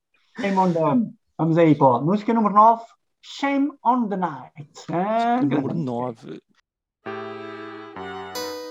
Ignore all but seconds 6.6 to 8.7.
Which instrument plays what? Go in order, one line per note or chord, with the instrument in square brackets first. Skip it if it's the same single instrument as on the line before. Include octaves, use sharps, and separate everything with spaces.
[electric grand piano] A2 G4 [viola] E4 G#4
[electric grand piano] F#2 [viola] G4 F#5
[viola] D#4 [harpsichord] B4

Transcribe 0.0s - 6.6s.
shame on them. Vamos aí, Paulo. Música número 9. Shame on the night. Ah, Número grande. 9.